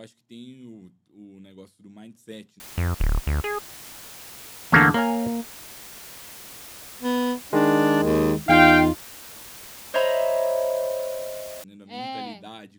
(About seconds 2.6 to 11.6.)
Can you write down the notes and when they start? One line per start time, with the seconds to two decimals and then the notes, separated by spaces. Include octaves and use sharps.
2.78 F2
3.00 D1
3.27 D2
3.44 G#4
4.72 E2 D3 A3 A#3 C#4
4.94 A#3 A#4 C#5 G#5
7.02 B3
7.53 D#3 G#3 D4
8.03 D#2
8.49 E2 D#4 F4 F5 G5
9.94 C5 C#5 D#5 E5 A#5 B5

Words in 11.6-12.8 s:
né? Da É. mentalidade